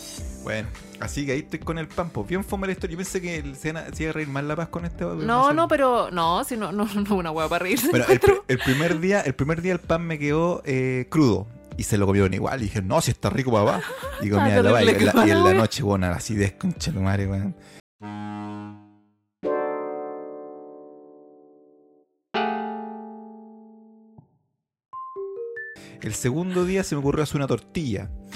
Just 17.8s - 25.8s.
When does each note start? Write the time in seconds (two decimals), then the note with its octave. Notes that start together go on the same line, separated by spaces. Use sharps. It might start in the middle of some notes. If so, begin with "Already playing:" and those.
18.02 G#2
19.43 D4 D#4 F#4 A4 C5 D5
22.34 A3 G4 G#4 F5 F#5
24.93 C6
25.16 G4
25.36 A#4
25.56 A6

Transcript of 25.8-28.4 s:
El segundo día se me ocurrió hacer una tortilla.